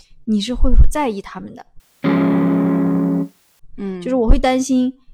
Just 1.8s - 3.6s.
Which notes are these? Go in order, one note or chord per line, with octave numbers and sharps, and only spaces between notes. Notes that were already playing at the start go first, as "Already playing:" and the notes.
F3 F#3 G#3 C#4